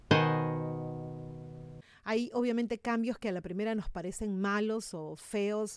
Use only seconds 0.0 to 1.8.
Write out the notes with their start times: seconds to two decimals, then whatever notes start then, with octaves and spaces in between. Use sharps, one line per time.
0.11 B2 D#3 C5 D#5 F#5 G#5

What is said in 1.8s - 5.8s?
Hay obviamente cambios que a la primera nos parecen malos o feos